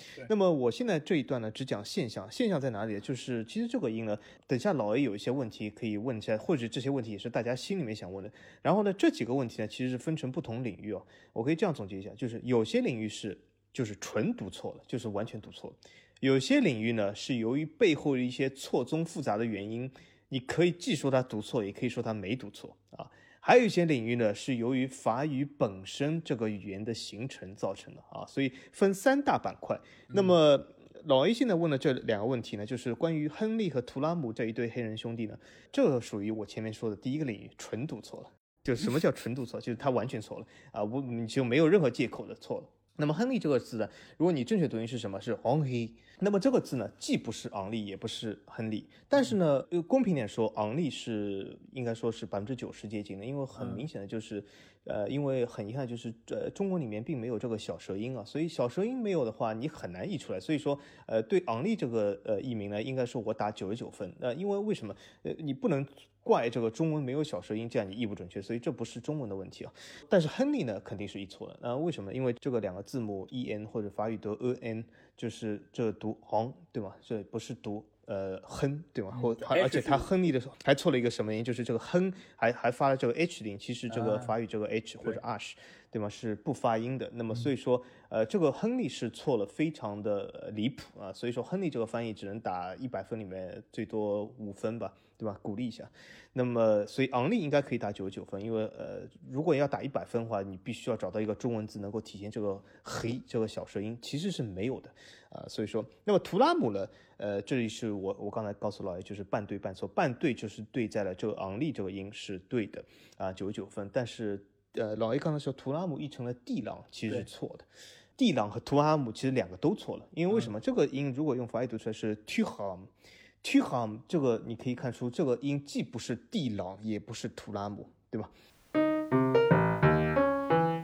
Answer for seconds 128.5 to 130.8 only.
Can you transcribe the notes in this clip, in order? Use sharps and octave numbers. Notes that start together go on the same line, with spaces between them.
D#4
C3
A#4
A1
D#2
C#4
E3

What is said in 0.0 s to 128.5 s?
那么我现在这一段呢，只讲现象。现象在哪里？就是其实这个音呢，等下老 A 有一些问题可以问一下，或者这些问题也是。大家心里面想问的，然后呢，这几个问题呢，其实是分成不同领域哦。我可以这样总结一下，就是有些领域是就是纯读错了，就是完全读错了；有些领域呢，是由于背后的一些错综复杂的原因，你可以既说它读错，也可以说它没读错啊。还有一些领域呢，是由于法语本身这个语言的形成造成的啊。所以分三大板块。那么。老 A 现在问的这两个问题呢，就是关于亨利和图拉姆这一对黑人兄弟呢，这属于我前面说的第一个领域，纯赌错了。就什么叫纯赌错？就是他完全错了啊，我就没有任何借口的错了。那么亨利这个字呢，如果你正确读音是什么？是 Henry。那么这个字呢，既不是昂利，也不是亨利。但是呢，公平点说，昂利是应该说是百分之九十接近的，因为很明显的就是，呃，因为很遗憾就是，呃，中文里面并没有这个小舌音啊，所以小舌音没有的话，你很难译出来。所以说，呃，对昂利这个呃译名呢，应该说我打九十九分。呃，因为为什么？呃，你不能。怪这个中文没有小舌音，这样你译不准确，所以这不是中文的问题啊。但是亨利呢，肯定是译错了。那为什么？因为这个两个字母 e n 或者法语读 e n，就是这读 on，对吗？这不是读。呃，亨，对吗？或而且他亨利的时候还错了一个什么音？就是这个亨还还发了这个 h 音，其实这个法语这个 h 或者 ash，对吗？是不发音的。那么所以说，呃，这个亨利是错了，非常的离谱啊。所以说，亨利这个翻译只能打一百分里面最多五分吧，对吧？鼓励一下。那么，所以昂利应该可以打九十九分，因为呃，如果要打一百分的话，你必须要找到一个中文字能够体现这个黑这个小舌音，其实是没有的啊。所以说，那么图拉姆呢？呃，这里是我我刚才告诉老爷，就是半对半错，半对就是对在了这个昂利这个音是对的啊，九十九分。但是呃，老 A 刚才说图拉姆译成了地朗，其实是错的，地朗和图拉姆其实两个都错了，因为为什么？这个音如果用法语读出来是 t u h a m t u h a m 这个你可以看出这个音既不是地朗，也不是图拉姆，对吧？